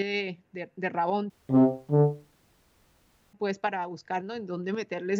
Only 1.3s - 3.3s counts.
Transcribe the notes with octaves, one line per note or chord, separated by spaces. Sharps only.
C3
D3